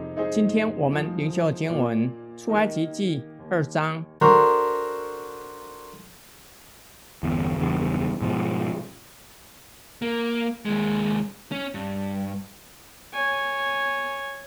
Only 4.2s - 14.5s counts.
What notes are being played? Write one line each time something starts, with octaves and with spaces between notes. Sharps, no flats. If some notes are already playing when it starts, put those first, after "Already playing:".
D4 F#4 A4 A#4 C5 A#5
G1 E2
F#1 E2 G2
G#2 B2 F3
A#3
D#2 G#3
C#4
G2
C#5 G#5